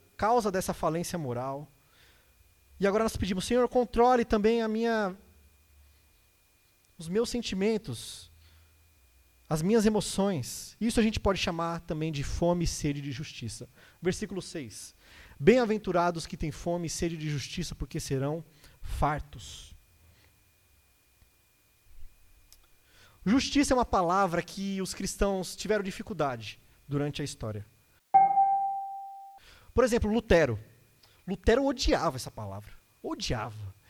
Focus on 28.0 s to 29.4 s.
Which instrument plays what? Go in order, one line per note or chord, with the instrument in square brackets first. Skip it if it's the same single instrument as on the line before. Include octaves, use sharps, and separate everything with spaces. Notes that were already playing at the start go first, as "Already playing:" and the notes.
[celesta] G5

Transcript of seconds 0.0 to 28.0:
causa dessa falência moral. E agora nós pedimos, Senhor, controle também a minha os meus sentimentos, as minhas emoções. Isso a gente pode chamar também de fome e sede de justiça. Versículo 6. Bem-aventurados que têm fome e sede de justiça, porque serão fartos. Justiça é uma palavra que os cristãos tiveram dificuldade durante a história.